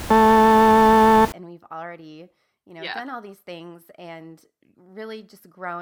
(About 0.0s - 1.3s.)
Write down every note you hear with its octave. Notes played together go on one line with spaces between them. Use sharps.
A3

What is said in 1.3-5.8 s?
And we've already, you know, yeah. done all these things and really just grown.